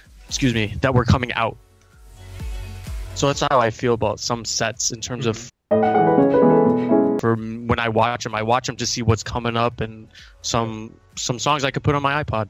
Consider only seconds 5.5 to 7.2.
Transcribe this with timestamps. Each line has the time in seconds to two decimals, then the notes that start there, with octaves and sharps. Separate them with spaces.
5.71 A2 D#5
5.83 F#5
5.94 E3 G#3 F#5
6.07 B4
6.18 C#3 C#5
6.34 B4
6.42 E3 G#3 B3
6.50 A4
6.65 B2
6.89 G#3 C#4 E4